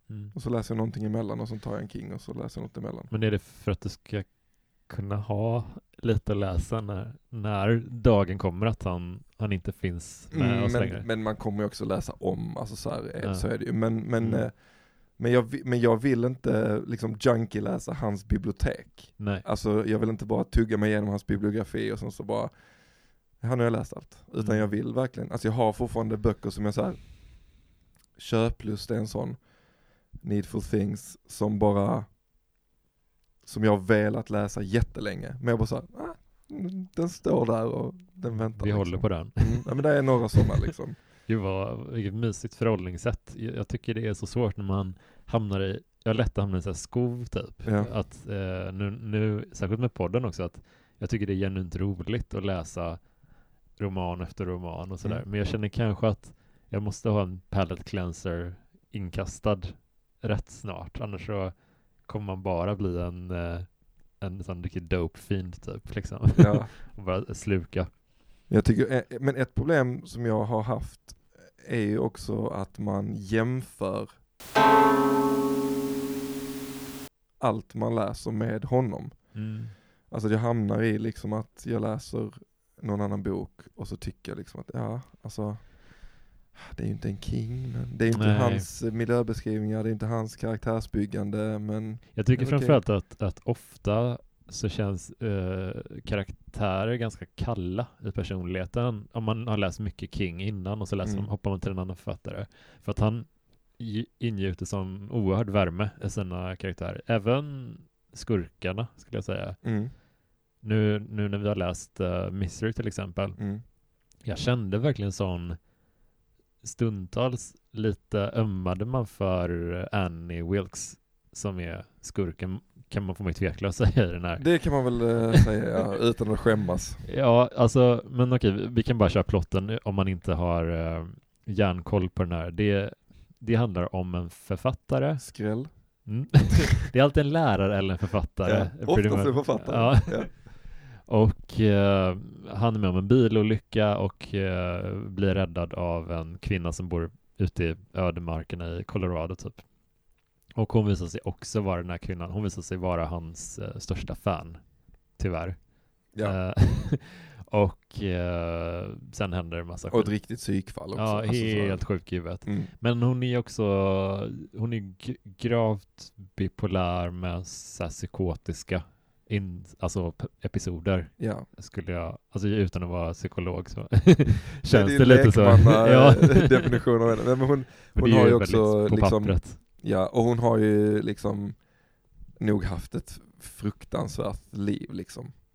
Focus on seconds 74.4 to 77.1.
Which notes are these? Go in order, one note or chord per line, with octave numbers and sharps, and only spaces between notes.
C#3 A3 C4